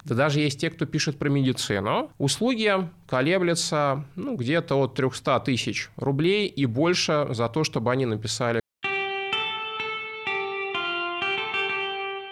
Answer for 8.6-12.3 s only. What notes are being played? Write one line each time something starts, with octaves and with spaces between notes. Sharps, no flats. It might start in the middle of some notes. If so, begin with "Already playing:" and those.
G4
A4
A4
G4
F4
G4
A4
G4
G4